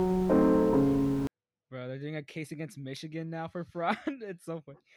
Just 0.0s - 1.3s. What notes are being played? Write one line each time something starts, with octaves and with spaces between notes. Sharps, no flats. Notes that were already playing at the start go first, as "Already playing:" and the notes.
Already playing: F#3
A3 C4 D#4
C#3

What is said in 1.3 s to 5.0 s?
Bro, they're doing a case against Michigan now for fraud. it's so funny.